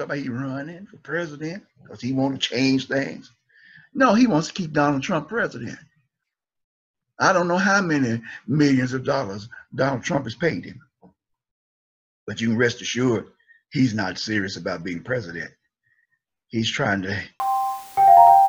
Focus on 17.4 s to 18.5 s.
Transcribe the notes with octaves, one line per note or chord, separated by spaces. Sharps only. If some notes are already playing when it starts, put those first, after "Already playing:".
Already playing: G5 C6
G5
F5
A#5
G5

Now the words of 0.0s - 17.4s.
talk about he running for president because he want to change things. No, he wants to keep Donald Trump president. I don't know how many millions of dollars Donald Trump has paid him. But you can rest assured he's not serious about being president. He's trying to